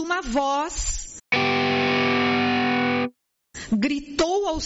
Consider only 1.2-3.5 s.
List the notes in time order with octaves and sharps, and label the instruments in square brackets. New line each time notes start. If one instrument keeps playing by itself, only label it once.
[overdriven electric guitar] B3 G4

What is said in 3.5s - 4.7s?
gritou aos